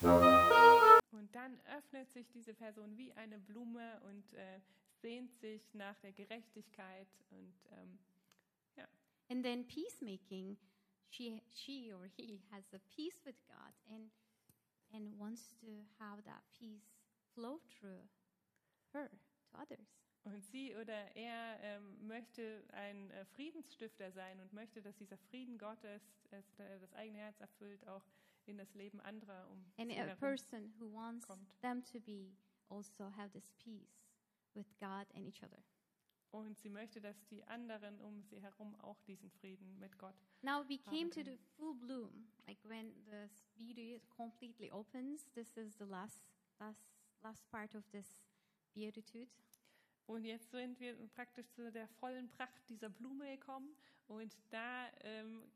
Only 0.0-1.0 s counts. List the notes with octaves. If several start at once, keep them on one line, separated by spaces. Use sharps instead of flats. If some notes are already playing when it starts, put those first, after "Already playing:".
F2
D#5
A#4
A4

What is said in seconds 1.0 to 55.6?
Und dann öffnet sich diese Person wie eine Blume und äh, sehnt sich nach der Gerechtigkeit. Und ähm, ja, And then peacemaking, she, she or he has a peace with God and, and wants to have that peace flow through her to others. und sie oder er ähm, möchte ein äh, Friedensstifter sein und möchte, dass dieser Frieden Gottes es, der das eigene Herz erfüllt, auch in das Leben anderer um And a person who wants kommt. them to be also have this peace with God and each other. Und sie möchte, dass die anderen um sie herum auch diesen Frieden mit Gott Now we came to the full bloom, like when the beauty completely opens. This is the last, last, last part of this beatitude. Und jetzt sind wir praktisch zu der vollen Pracht dieser Blume gekommen und da ähm,